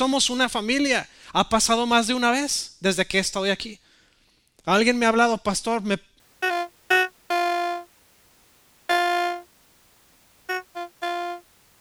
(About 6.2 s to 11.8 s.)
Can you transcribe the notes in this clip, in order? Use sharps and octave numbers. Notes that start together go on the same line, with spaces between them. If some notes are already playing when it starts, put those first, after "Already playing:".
F#4
F4
F#4
F4
F4
F#4
F4
F4